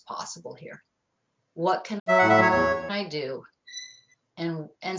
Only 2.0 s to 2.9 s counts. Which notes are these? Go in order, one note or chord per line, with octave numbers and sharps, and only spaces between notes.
F#3 E5
A2 F#5
E5
F#3 C#5
E2 C#5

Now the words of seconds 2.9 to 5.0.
I do? And and